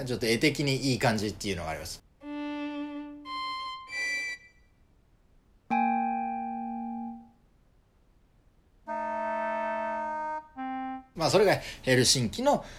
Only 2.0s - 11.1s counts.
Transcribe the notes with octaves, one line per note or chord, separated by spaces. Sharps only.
D4
C6
B6 D7
A#3 G5 G#5
A3 D#4
C4